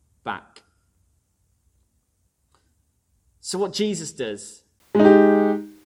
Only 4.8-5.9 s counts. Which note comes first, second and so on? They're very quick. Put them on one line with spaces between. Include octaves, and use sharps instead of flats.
G#3 D#4 G4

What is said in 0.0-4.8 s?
back. So, what Jesus does